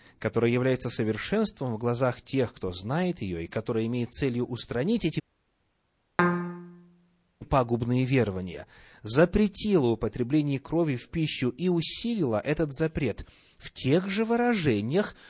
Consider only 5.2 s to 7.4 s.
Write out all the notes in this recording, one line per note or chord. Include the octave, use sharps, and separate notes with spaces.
F3